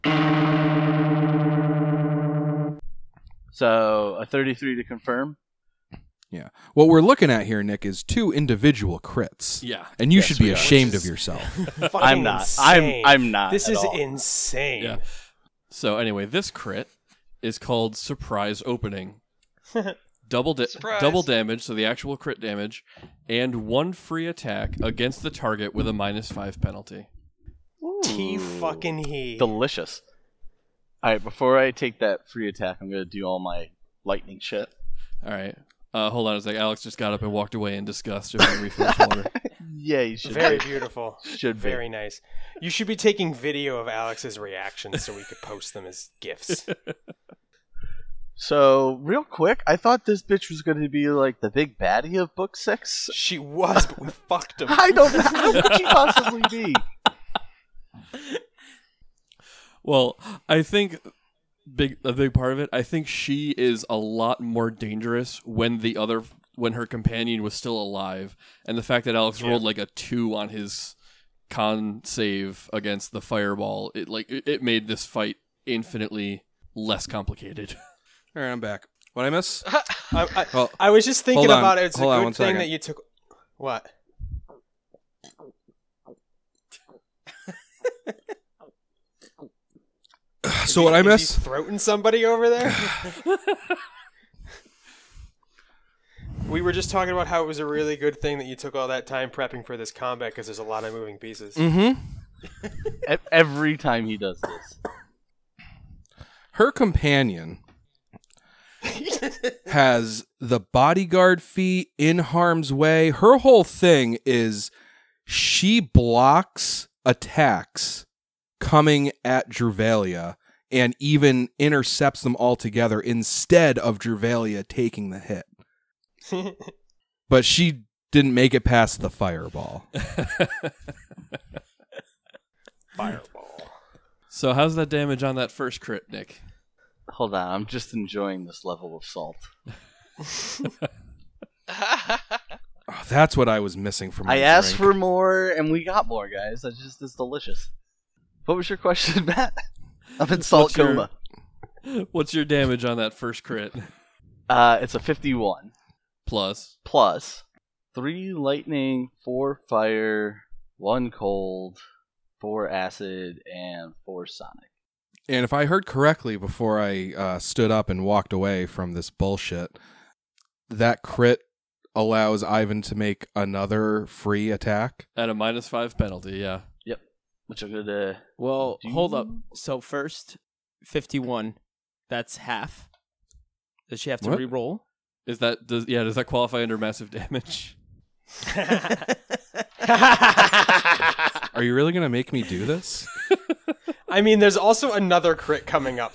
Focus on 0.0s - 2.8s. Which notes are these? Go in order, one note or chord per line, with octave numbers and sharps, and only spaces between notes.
D3 D#3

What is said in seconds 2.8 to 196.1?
So a 33 to confirm. Yeah. What we're looking at here, Nick, is two individual crits. yeah. And you Yes, should be we are. ashamed Which of yourself. Fucking I'm not. insane. I'm. I'm not. This at is all. insane. Yeah. So, anyway, this crit is called Surprise Opening. double da- double damage, so the actual crit damage, and one free attack against the target with a minus five penalty. T fucking he. delicious. All right. Before I take that free attack, I'm gonna do all my lightning shit. All right. Uh, hold on a sec. Alex just got up and walked away in disgust just to water. Yeah, you should. Very be. beautiful. Should be. Very nice. You should be taking video of Alex's reactions so we could post them as gifs. So, real quick, I thought this bitch was going to be like the big baddie of book six. She was, but we fucked him. I don't know. How could she possibly be? Well, I think big a big part of it. I think she is a lot more dangerous when the other when her companion was still alive, and the fact that Alex Yeah. rolled like a two on his con save against the fireball, it like it, it made this fight infinitely less complicated. All right, I'm back. What I miss? I, I, Well, I was just thinking about it. It's Hold a good one thing second. that you took. What? so what I miss? throating somebody over there. we were just talking about how it was a really good thing that you took all that time prepping for this combat because there's a lot of moving pieces. Mm-hmm. E- Every time he does this. Her companion has the bodyguard fee in harm's way. Her whole thing is she blocks attacks coming at Druvalia and even intercepts them altogether instead of Druvalia taking the hit. But she didn't make it past the fireball. Fireball. so how's that damage on that first crit, Nick? Hold on, I'm just enjoying this level of salt. Oh, that's what I was missing from my I asked drink. for more, and we got more, guys. That's just it's delicious. What was your question, Matt? I'm in salt What's your- coma. What's your damage on that first crit? Uh, it's a 51 Plus. plus three lightning, four fire, one cold, four acid, and four sonic. And if I heard correctly before I uh, stood up and walked away from this bullshit, that crit allows Ivan to make another free attack. At a minus five penalty, yeah. Yep. Which I'm gonna. Well, Do hold up. So first, fifty-one. That's half. Does she have to What? re-roll? Is that does yeah, does that qualify under massive damage? Are you really going to make me do this? I mean, there's also another crit coming up.